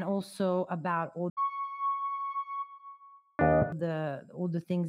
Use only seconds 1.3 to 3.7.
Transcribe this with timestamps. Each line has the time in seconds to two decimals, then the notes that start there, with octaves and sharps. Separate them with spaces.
1.37 C#6
3.39 D#2 D4 D#5